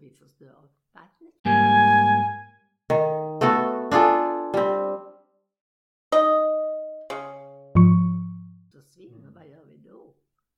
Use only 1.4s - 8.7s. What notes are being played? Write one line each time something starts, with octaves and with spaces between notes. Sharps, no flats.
G#2 G3 A#3 G#5
D#3
A3 B3 F#4 A4
D4 F4 G#4 A4
G3 C4
D#4 D#5
C#3
G#2 F3 C#6